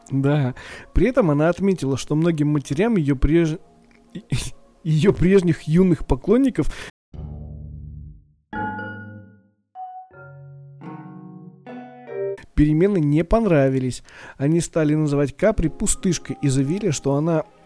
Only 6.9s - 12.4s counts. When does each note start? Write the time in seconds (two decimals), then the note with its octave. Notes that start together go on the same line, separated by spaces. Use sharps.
7.14 G#1 D2
8.53 G#2 G3 A3 C4 D#4 C5
8.78 C5
9.75 F#5
10.11 F#2 C#3
10.81 F2 D#3 F#3
11.67 B3 E5
12.07 C3 G4 A#4 D5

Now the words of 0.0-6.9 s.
Да. При этом она отметила, что многим матерям ее преж... ее прежних юных поклонников